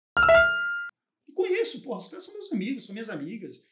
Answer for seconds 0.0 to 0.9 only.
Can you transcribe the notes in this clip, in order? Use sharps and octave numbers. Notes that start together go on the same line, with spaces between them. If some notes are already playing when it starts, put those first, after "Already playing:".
F6
E6
E5
F6